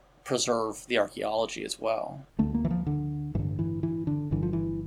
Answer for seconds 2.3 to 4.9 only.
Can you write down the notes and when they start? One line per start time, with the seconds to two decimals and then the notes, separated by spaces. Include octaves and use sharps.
2.39 D2 D3 A3
2.54 A#3
2.65 E3
2.71 F3
2.86 D3
3.35 A1 G2 D3 E3
3.59 E3
3.83 E3
4.07 D3
4.31 G1 G2 D3 E3
4.43 F3
4.53 E3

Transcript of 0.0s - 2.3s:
preserve the archaeology as well.